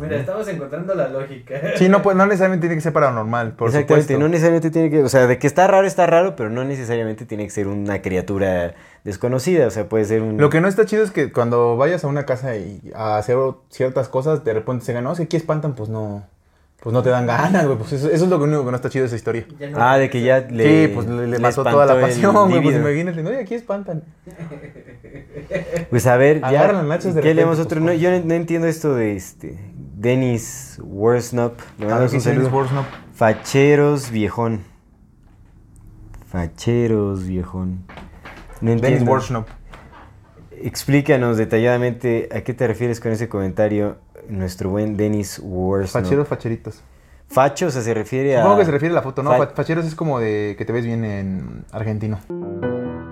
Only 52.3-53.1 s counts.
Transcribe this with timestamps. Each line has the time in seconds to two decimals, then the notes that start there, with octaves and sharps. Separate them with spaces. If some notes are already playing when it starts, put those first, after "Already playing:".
Already playing: F3
52.42 G2
52.62 B2 B4
52.85 E2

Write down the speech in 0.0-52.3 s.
Mira, ¿no? estamos encontrando la lógica. Sí, no, pues, no necesariamente tiene que ser paranormal, por Exactamente, supuesto. no necesariamente tiene que, o sea, de que está raro, está raro, pero no necesariamente tiene que ser una criatura desconocida, o sea, puede ser un... Lo que no está chido es que cuando vayas a una casa y a hacer ciertas cosas, de repente se no, si aquí espantan, pues no, pues no te dan ganas, güey. Pues eso, eso es lo único que no está chido de esa historia. No- Ah, de que ya le... sí, pues le, le mató toda la pasión, güey. Pues imagínate, no, y aquí espantan. Pues a ver, ya, Agarran las nachas de ¿qué repente, leemos pues, otro? No, yo no, entiendo esto de este, Dennis Worsnop, le A ver, mandamos ¿qué un Dennis saludo. Worsnop? Facheros viejón. Facheros viejón. No Dennis entiendo. Worsnop. Explícanos detalladamente a qué te refieres con ese comentario, nuestro buen Dennis Worsnop. Facheros, facheritos. Facho, o sea, se refiere a... Supongo que se refiere a la foto, ¿no? Fa- Fa- Facheros es como de que te ves bien en argentino.